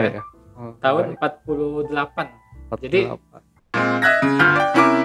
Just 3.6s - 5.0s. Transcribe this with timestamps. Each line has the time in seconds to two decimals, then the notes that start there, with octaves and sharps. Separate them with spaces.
3.74 A#2 G#3 C4
4.02 D#5 E5 F#6 G#6 A#6
4.22 C#3
4.39 G1 D2 F4 F6 G6
4.56 D5 G5
4.74 C3 C#4 E4 A#4 E5 D6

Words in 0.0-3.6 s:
ya. ya? Oh, tahun baik. 48 jadi- 48.